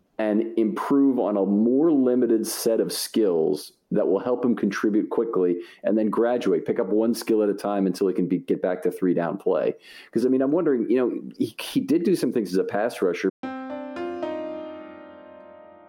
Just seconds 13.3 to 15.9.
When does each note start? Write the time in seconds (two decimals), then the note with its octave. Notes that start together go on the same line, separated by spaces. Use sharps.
13.43 C4
13.70 D4
13.96 F4
14.23 D#4